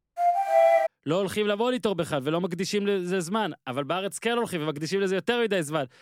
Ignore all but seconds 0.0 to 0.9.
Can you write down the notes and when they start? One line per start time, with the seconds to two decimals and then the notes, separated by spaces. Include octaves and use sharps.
0.17 F5
0.35 G5
0.47 E5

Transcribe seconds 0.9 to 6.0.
לא הולכים למוניטור בכלל ולא מקדישים לזה זמן, אבל בארץ כן הולכים ומקדישים לזה יותר מדי זמן.